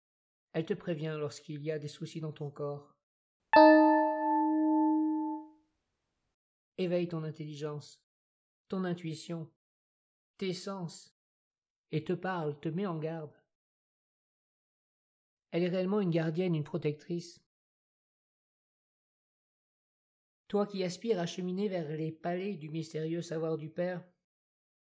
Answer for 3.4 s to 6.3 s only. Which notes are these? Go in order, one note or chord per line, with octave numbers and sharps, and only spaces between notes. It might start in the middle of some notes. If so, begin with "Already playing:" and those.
D#4 A5